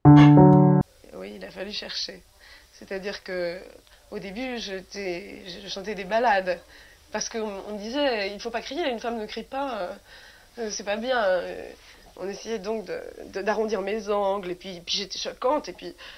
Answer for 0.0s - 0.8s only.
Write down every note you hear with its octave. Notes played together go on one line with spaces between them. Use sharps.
D3
F#3